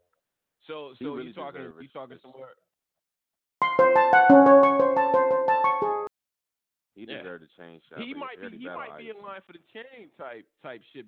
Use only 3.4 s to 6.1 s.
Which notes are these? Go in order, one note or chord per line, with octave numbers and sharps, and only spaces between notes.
C6
C5
A5
F#5
C#4
C#5
C#6
C5
A5
C5
C5
A5
C#6
G#4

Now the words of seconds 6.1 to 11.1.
he yeah. deserved a change. shot, He might be, he might be Ice. in line for the chain type type shit.